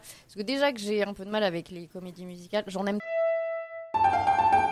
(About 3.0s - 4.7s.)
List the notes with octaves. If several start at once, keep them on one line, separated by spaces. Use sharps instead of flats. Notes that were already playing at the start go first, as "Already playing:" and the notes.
Already playing: E5
A5
G5
F5
G5
A5
G5